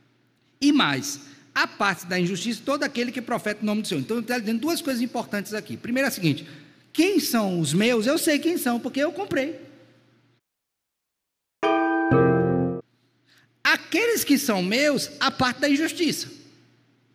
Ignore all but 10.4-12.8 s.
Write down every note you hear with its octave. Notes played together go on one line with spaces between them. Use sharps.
E4 G#4 A4 G5 G6
F2 C3 G#4 A#4 C#5